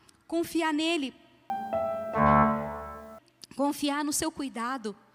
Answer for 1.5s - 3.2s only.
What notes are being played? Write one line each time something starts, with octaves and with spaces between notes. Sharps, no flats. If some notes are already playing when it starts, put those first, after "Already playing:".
Already playing: G5
E5
D2 D3 A3 E5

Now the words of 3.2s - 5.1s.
confiar no seu cuidado,